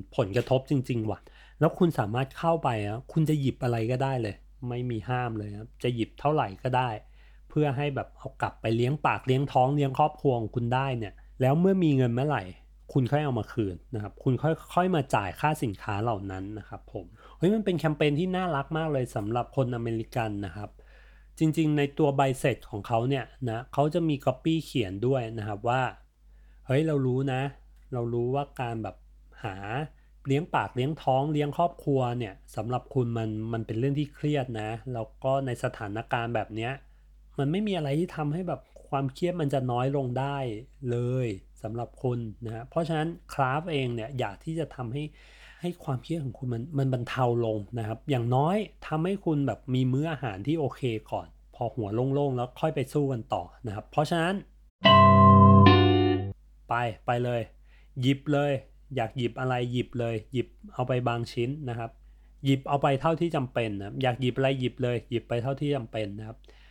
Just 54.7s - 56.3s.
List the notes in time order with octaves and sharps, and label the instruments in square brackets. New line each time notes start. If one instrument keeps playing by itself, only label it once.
[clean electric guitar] C2 E5 B5 [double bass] G2 [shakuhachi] C6
[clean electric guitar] D4 F4 F#4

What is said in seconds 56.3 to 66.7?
ไปไปเลยหยิบเลยอยากหยิบอะไรหยิบเลย หยิบเอาไปบางชิ้นนะครับหยิบเอาไปเท่าที่จำเป็นนะอยากหยิบอะไรหยิบเลย หยิบไปเท่าที่จำเป็นนะครับ